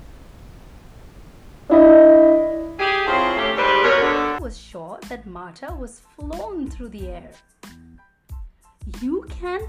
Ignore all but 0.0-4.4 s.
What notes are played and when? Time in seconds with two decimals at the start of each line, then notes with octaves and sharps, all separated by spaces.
1.70 D4 E4 D#5
2.79 G4 G#4
3.06 F3 C4 E4 F4 G#4 C#5
3.37 A3 C#4 G4
3.56 G#2 G3 B4 C5 D5
3.83 B2 A#4 C#5
4.01 D3